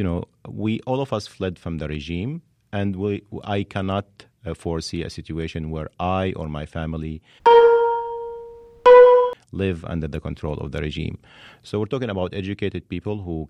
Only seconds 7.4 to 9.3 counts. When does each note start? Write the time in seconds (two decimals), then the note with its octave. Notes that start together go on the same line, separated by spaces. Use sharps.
7.46 A#4 A#5
8.86 B4 B5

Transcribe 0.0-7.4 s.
know, we all of us fled from the regime, and we I cannot foresee a situation where I or my family